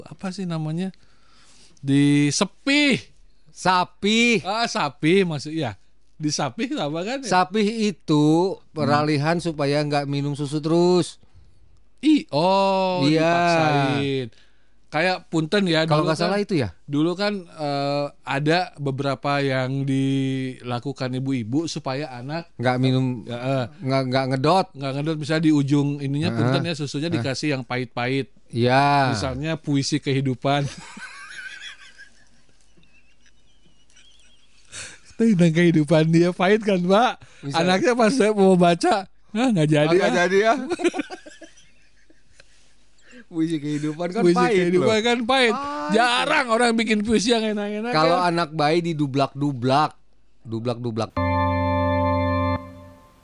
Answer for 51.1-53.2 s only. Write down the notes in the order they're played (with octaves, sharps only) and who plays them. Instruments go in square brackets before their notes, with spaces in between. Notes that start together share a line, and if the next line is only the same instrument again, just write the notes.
[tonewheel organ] F#2 C4 D5 A5 C6